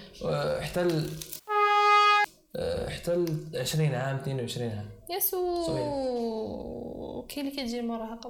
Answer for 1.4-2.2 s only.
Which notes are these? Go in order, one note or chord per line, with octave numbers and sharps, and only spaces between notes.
G#4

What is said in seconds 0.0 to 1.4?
آه، حتى ال